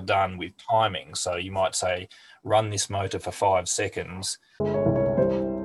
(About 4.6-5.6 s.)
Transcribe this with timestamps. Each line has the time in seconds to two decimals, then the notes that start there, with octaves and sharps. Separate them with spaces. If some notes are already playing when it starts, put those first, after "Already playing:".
Already playing: G1 G#3
4.74 C#5
4.86 C2
4.96 C#5
5.17 G3 C5